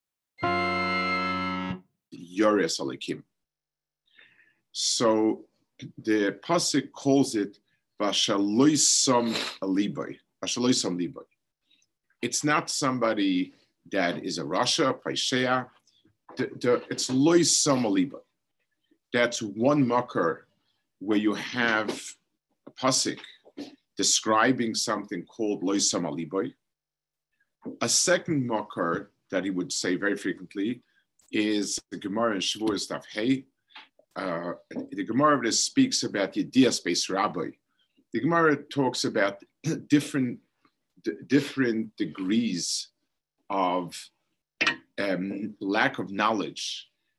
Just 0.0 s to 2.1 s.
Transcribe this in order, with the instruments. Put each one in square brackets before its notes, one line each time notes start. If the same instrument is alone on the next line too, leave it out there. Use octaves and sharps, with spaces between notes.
[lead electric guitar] F#3 C#4 [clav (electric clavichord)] F4 [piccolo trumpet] E6 [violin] C7